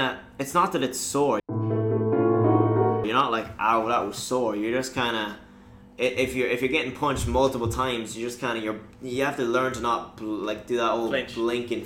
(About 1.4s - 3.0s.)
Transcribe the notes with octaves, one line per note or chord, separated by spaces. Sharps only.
A2
A3
A3
A2 C#4 F4
A2
D#4 F#4
A3
A3 F#4 A#4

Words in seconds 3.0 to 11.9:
You're not like, ow, that was sore. You're just kind of. If you're if you're getting punched multiple times, you just kind of you're you have to learn to not bl- like do that old Flinch. blink and